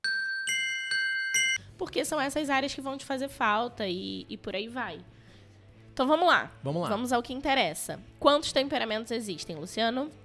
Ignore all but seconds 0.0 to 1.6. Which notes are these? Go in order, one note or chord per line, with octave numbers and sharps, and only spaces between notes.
G6
C7 F#7
G6
C7 F#7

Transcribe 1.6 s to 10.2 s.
porque são essas áreas que vão te fazer falta e, e por aí vai. Então vamos lá. Vamos lá. Vamos ao que interessa. Quantos temperamentos existem, Luciano?